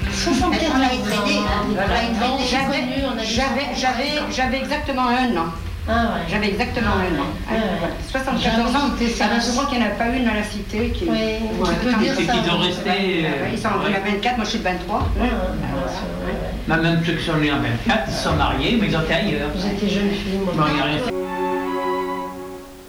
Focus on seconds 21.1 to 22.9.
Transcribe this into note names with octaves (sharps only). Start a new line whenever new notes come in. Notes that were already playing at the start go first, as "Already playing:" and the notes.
Already playing: F#3 C#4
A5
B5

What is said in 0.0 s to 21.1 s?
74 j'avais exactement un an. Ah J'avais exactement un an. Ah 74 ans, alors, je crois qu'il n'y en a pas une à la cité qui. Oui, Ouais, tu peux dire C'est ça. qu'ils ont resté. Ouais, euh, Ils sont en ouais. à 24, moi je suis de 23. Bah, même ceux qui sont nés en 24, ils sont mariés, mais ils ont été ailleurs. Vous étiez jeune fille, moi. Bon, il resté